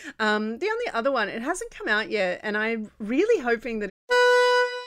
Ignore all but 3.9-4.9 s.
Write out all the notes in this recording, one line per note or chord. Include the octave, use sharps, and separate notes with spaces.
B4